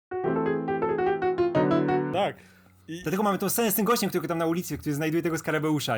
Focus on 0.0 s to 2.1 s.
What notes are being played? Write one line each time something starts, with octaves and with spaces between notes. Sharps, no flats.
F#4
E3 A3 C4 G4
A4
G#4
G4
A4
G#4
F#4
G4
F#4
F4
D3 F#3 B3 D#4
E4
F#4